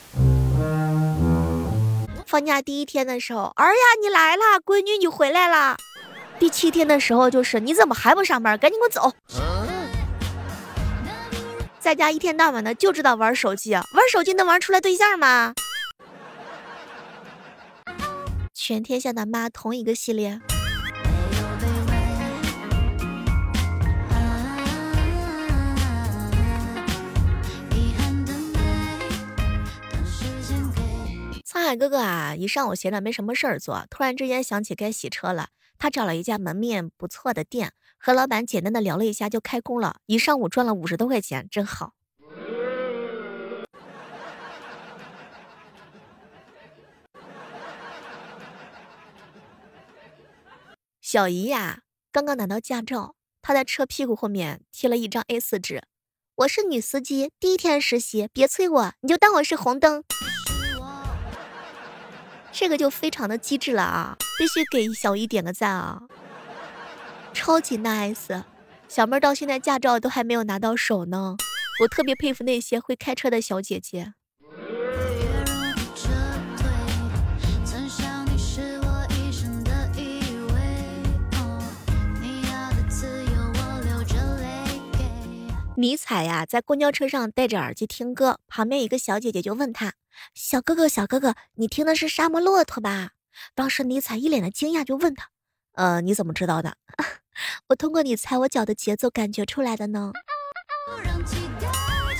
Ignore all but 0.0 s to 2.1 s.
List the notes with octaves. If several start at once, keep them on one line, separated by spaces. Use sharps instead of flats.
C2
D#3
E2
A2